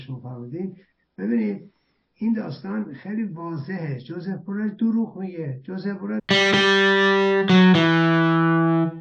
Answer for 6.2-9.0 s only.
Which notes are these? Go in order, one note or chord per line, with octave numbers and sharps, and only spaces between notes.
G3
G3
F#3
E3